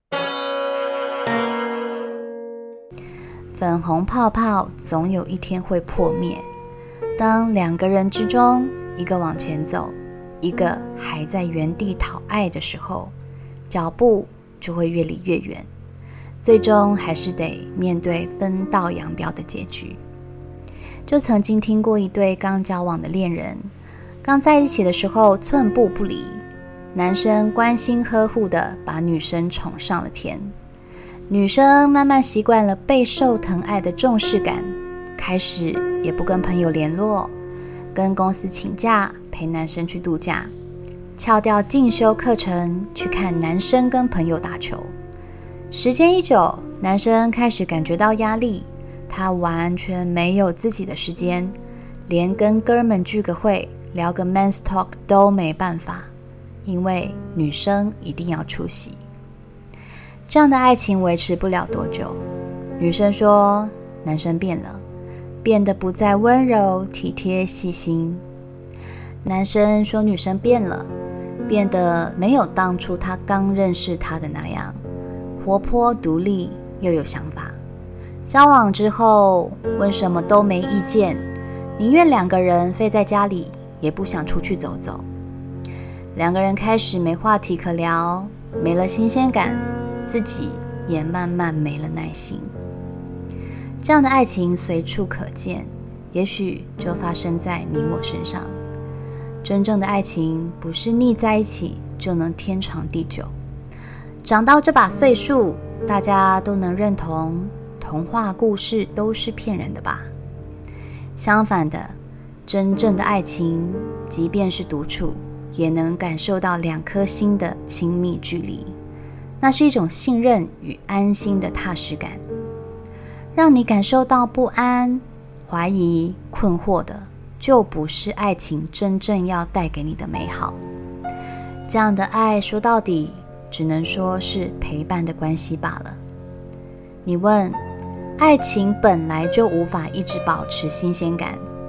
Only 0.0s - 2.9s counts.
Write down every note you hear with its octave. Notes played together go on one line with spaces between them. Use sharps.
B2 C#4
A#3